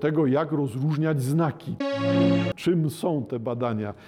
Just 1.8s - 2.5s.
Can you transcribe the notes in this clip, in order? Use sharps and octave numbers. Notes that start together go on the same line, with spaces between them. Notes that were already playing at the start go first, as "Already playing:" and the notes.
Already playing: C#4 C#5
A2 F3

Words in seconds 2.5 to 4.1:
czym są te badania,